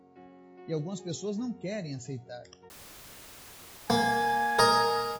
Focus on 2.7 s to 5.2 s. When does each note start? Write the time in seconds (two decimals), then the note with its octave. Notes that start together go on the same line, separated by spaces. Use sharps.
3.90 A#3 G#5
4.59 A#4 D#5 A#5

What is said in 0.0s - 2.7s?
E algumas pessoas não querem aceitar